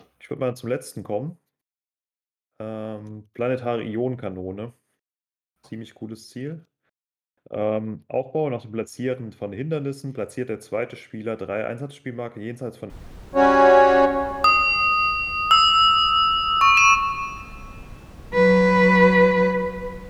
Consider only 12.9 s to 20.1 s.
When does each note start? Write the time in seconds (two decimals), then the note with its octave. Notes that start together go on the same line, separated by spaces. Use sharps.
13.35 G3 C#4 F#4 C#5
14.44 D#6
15.51 E6
16.61 C#6
16.77 E7
18.34 F#3 B4